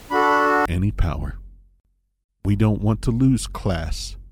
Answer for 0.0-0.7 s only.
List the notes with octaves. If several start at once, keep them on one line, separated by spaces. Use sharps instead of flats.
D4 F#4 A4 B5